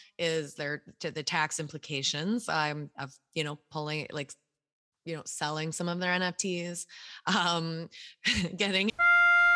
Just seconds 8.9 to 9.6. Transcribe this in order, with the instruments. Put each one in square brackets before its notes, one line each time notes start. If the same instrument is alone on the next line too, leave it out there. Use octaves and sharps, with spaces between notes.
[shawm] F5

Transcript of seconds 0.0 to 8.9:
is their the tax implications um, of you know pulling like you know selling some of their nfts um getting